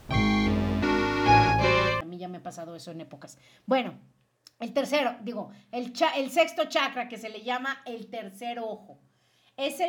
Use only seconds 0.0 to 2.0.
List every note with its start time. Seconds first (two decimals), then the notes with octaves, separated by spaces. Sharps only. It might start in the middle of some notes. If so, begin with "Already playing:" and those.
0.11 G#1 G5 C#6 C7
0.47 F#2
0.82 D4 F#4 A#4
1.25 A1 G#5
1.61 G3 F#4 C5 D5